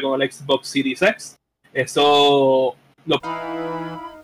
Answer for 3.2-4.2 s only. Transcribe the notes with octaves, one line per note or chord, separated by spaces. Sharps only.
E3 D#4 E4 F5 B5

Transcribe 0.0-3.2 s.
con el Xbox Series X. Eso lo